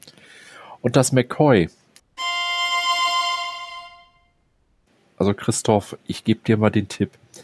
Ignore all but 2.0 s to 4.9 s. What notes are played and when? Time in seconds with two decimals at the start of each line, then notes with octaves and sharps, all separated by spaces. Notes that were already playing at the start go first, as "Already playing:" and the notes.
2.17 F5 C6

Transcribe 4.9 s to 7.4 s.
also Christoph, ich gebe dir mal den Tipp.